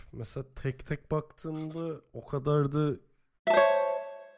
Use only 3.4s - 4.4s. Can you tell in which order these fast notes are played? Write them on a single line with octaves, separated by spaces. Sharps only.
E5 A5 C5 C#5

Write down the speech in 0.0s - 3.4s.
Mesela tek tek baktığında o kadar da